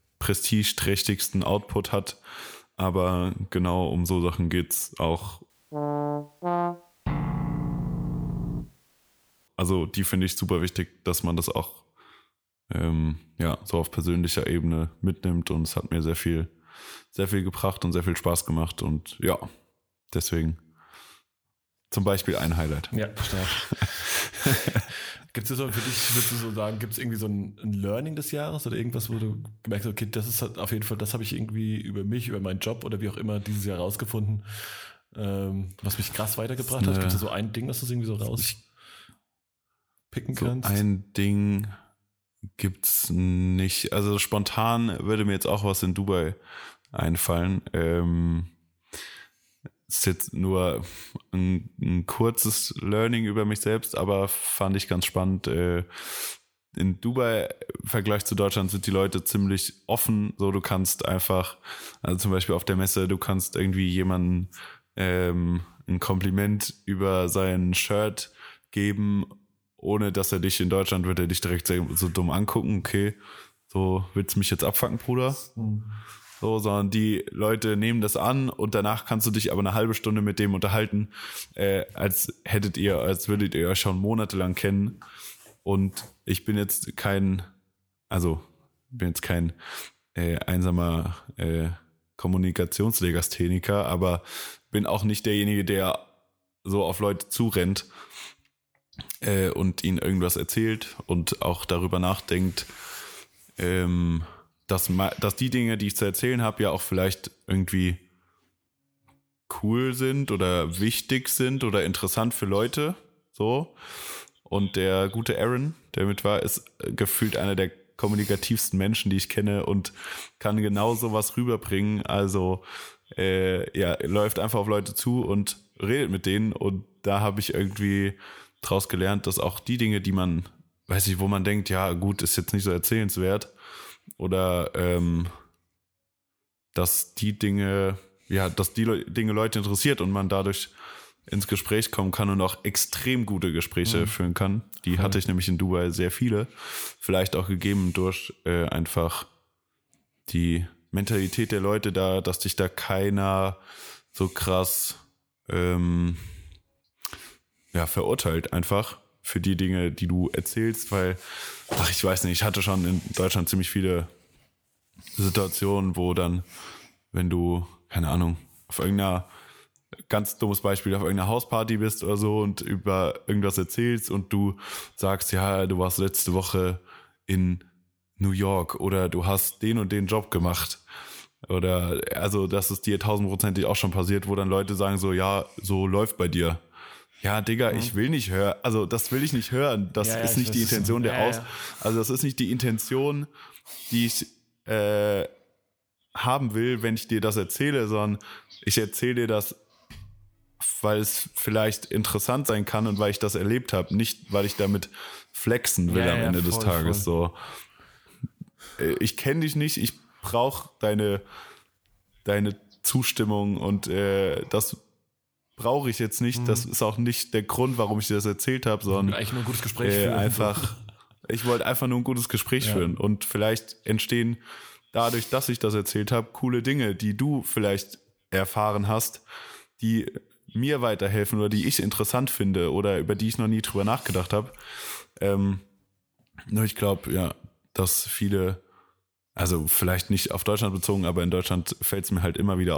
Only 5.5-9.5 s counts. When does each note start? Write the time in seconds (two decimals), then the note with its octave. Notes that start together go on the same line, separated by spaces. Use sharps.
5.73 D3
6.43 F3
7.06 F1 A#1 A2 D3